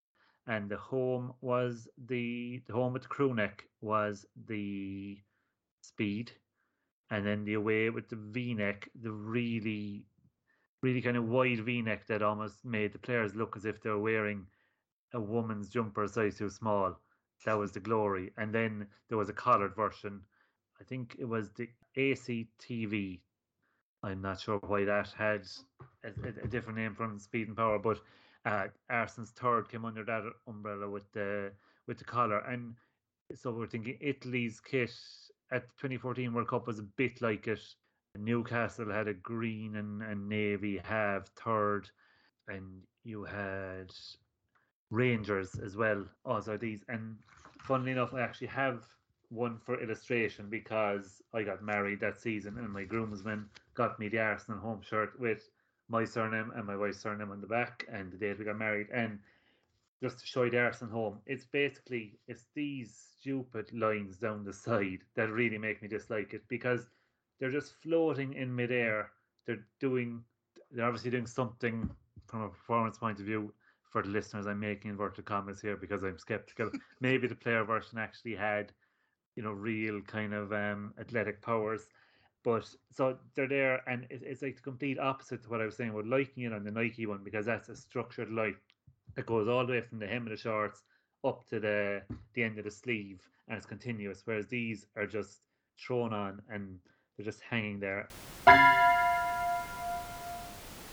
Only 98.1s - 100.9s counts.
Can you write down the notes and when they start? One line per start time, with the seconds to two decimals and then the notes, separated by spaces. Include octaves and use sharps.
98.47 F5 B5 G#6 A6 C7